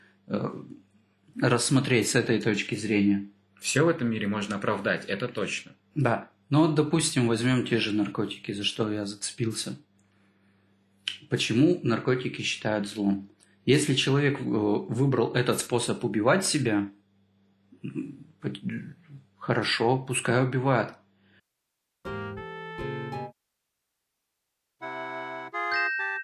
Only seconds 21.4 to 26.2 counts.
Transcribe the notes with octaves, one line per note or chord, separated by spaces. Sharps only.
E2 G#2 A#3 G4 C5
E3 A4
A#2 C#3 F4 G#4 C5
B2 G4 G#5
C3 E4 F#5
F4 G#4
G6 A#6 E7
G4 A5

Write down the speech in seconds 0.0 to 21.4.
э, рассмотреть с этой точки зрения. Все в этом мире можно оправдать, это точно. Да. Ну вот, допустим, возьмем те же наркотики, за что я зацепился. Почему наркотики считают злом? Если человек э, выбрал этот способ убивать себя, хорошо, пускай убивает.